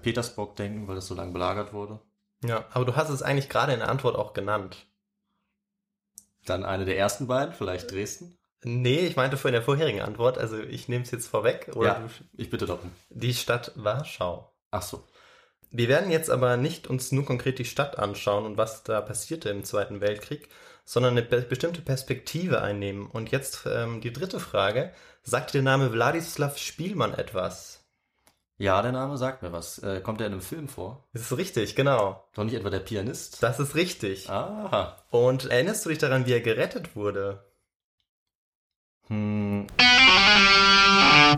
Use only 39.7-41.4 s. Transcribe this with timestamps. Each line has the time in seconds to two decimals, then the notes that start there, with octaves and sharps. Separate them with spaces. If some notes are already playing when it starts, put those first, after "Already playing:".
39.80 B3
39.98 C4
40.07 F#3
40.17 G3
40.27 G#3
40.35 G3
41.01 C#3
41.10 D3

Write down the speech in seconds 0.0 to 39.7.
Petersburg denken, weil das so lange belagert wurde. Ja, aber du hast es eigentlich gerade in der Antwort auch genannt. Dann eine der ersten beiden, vielleicht Dresden. Nee, ich meinte vor in der vorherigen Antwort, also ich nehme es jetzt vorweg, oder ja, du, ich bitte darum. die Stadt Warschau. Ach so. Wir werden jetzt aber nicht uns nur konkret die Stadt anschauen und was da passierte im Zweiten Weltkrieg, sondern eine be bestimmte Perspektive einnehmen. Und jetzt ähm, die dritte Frage. Sagt der Name Wladislav Spielmann etwas? Ja, der Name sagt mir was. Äh, kommt er in einem Film vor? Das ist richtig, genau. Doch nicht etwa der Pianist? Das ist richtig. Aha. Und erinnerst du dich daran, wie er gerettet wurde? Hm,